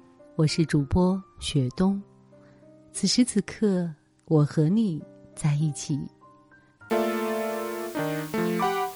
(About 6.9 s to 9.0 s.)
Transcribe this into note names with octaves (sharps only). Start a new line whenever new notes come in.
A3 A#3 F4 A4 D5 E5
D#3 D4 D#4
F3 A3
G4 F#5 B5 D6